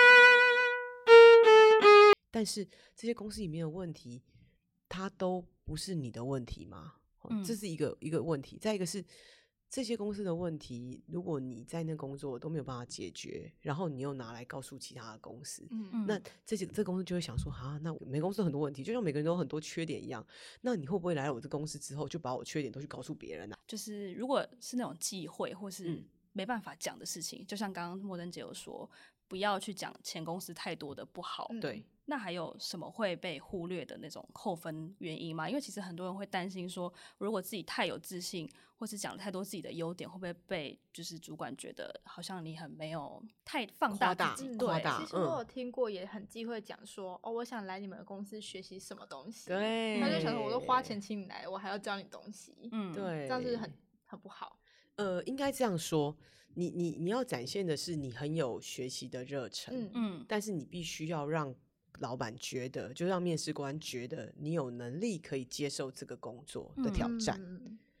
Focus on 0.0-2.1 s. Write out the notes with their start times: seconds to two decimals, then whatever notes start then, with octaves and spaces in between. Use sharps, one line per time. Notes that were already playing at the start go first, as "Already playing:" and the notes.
Already playing: B4
1.08 A#4
1.46 A4
1.82 G#4